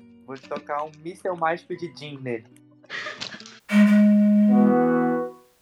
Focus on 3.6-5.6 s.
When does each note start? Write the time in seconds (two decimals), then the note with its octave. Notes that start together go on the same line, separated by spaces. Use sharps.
3.70 G#3
3.87 G#3
4.49 E3 B3 F#4 B4